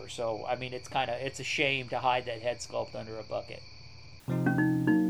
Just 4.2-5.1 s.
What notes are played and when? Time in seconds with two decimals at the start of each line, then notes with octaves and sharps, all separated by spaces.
4.28 C3 F3 C4 D#4
4.46 C#4
4.58 D#4
4.87 F#3 A#3 D#4